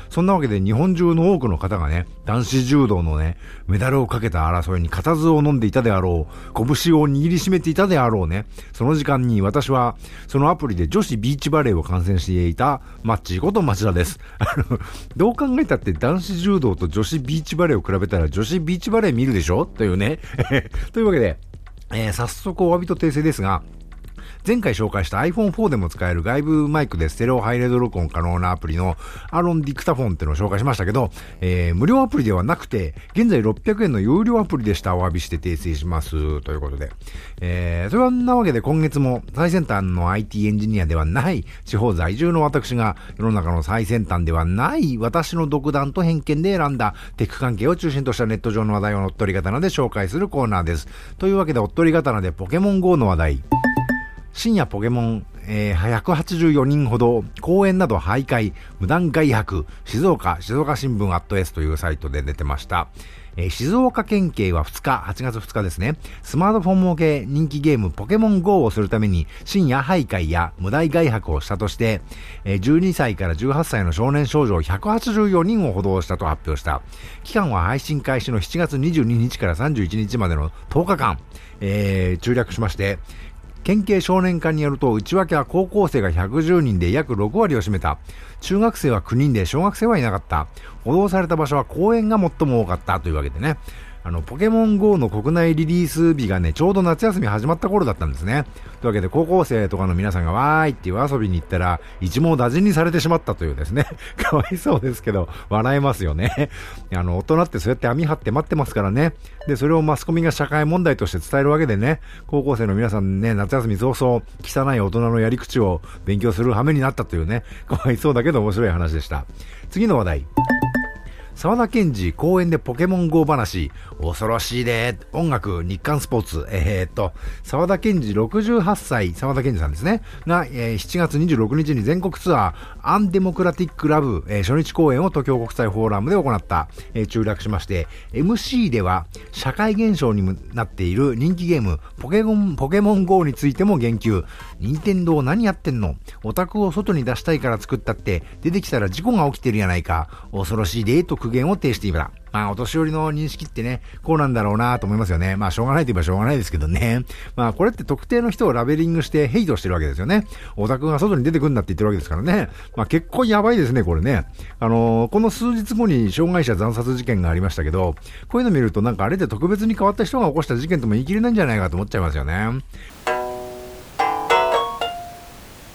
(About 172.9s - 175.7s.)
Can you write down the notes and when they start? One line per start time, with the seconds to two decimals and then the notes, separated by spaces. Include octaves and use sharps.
173.07 B2
173.99 D3 E3 G5
174.30 D3 F#3 B4 E5
174.52 A#3 C#5 C#6
174.81 F5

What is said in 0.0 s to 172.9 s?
そんなわけで日本中の多くの方がね、男子柔道のね、メダルをかけた争いに固唾を飲んでいたであろう、拳を握りしめていたであろうね、その時間に私は、そのアプリで女子ビーチバレーを観戦していた、マッチーこと町田です。あの、どう考えたって男子柔道と女子ビーチバレーを比べたら女子ビーチバレー見るでしょ？というね。というわけで、えー、早速お詫びと訂正ですが、前回紹介した iPhone4 でも使える外部マイクでステレオハイレード録音可能なアプリの アロンディクタフォンってのを紹介しましたけど、えー、無料アプリではなくて、現在600円の有料アプリでしたお詫びして訂正します。ということで。えー、そんなわけで今月も最先端の IT エンジニアではない地方在住の私が世の中の最先端ではない私の独断と偏見で選んだテック関係を中心としたネット上の話題を乗っ取り刀で紹介するコーナーです。というわけで、おっとり刀でポケモン GO の話題。深夜ポケモン、えー、184人ほど、公演など徘徊、無断外泊、静岡、静岡新聞アット S というサイトで出てました。えー、静岡県警は2日、8月2日ですね、スマートフォン向け人気ゲームポケモン GO をするために深夜徘徊や無断外泊をしたとして、えー、12歳から18歳の少年少女184人を補導したと発表した。期間は配信開始の7月22日から31日までの10日間、えー、中略しまして、県警少年課によると、内訳は高校生が110人で約6割を占めた。中学生は9人で小学生はいなかった。補導された場所は公園が最も多かったというわけでね。あの、ポケモン GO の国内リリース日がね、ちょうど夏休み始まった頃だったんですね。というわけで、高校生とかの皆さんがわーいっていう遊びに行ったら、一網打尽にされてしまったというですね。かわいそうですけど、笑えますよね。あの、大人ってそうやって網張って待ってますからね。で、それをマスコミが社会問題として伝えるわけでね、高校生の皆さんね、夏休み早々、汚い大人のやり口を勉強する羽目になったというね、かわいそうだけど面白い話でした。次の話題。沢田健二公演でポケモン GO 話。恐ろしいで。音楽、日刊スポーツ。えー、っと、沢田健二68歳、沢田健二さんですね。が、えー、7月26日に全国ツアー、アンデモクラティックラブ、えー、初日公演を東京国際フォーラムで行った、えー、中略しまして、MC では、社会現象になっている人気ゲーム、ポケモン、ポケモン GO についても言及。任天堂何やってんの？オタクを外に出したいから作ったって、出てきたら事故が起きてるやないか。恐ろしいで、と言を呈していた。まあ、お年寄りの認識ってね、こうなんだろうなと思いますよね。まあ、しょうがないと言えばしょうがないですけどね。まあ、これって特定の人をラベリングしてヘイトしてるわけですよね。オタクが外に出てくんだって言ってるわけですからね。まあ、結構やばいですね、これね。あのー、この数日後に障害者惨殺事件がありましたけど、こういうの見るとなんかあれで特別に変わった人が起こした事件とも言い切れないんじゃないかと思っちゃいますよね。